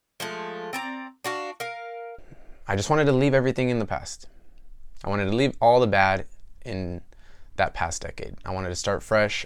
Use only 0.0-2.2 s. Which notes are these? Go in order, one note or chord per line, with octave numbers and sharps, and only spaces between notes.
F3 G#3 A3
C4 D5 A#5
D4 F#4 F5
A#4 F5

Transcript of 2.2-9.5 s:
I just wanted to leave everything in the past. I wanted to leave all the bad in that past decade. I wanted to start fresh.